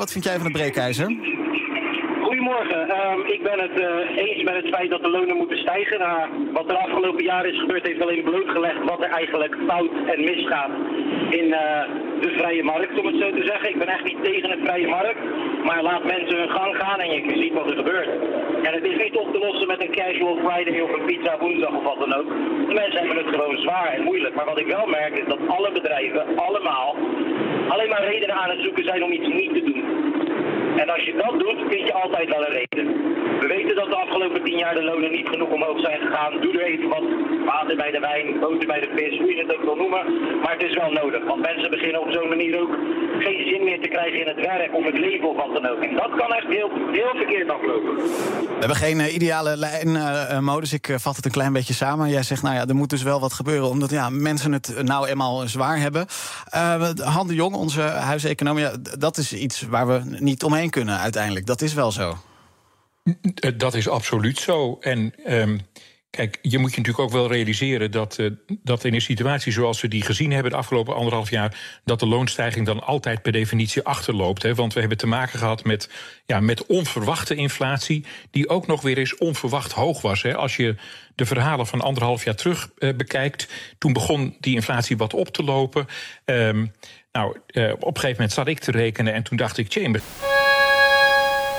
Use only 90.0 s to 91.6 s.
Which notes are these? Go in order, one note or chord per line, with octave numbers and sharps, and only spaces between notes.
C#5 G#5